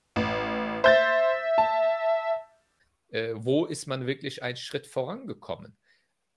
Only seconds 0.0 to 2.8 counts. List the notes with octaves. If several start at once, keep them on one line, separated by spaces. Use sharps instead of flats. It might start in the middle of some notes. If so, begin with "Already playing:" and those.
A1
C5 E5 G6 A6
A5